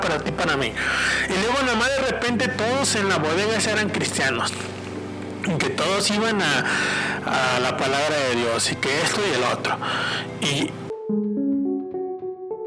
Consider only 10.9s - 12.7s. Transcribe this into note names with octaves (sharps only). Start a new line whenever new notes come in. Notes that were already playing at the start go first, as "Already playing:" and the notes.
Already playing: A4
G#3
C#4
F#4
F#4
F#4
A4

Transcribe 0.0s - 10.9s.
para ti, para mí. Y luego nada más de repente todos en la bodega eran cristianos. Que todos iban a, a, la palabra de Dios y que esto y el otro. Y,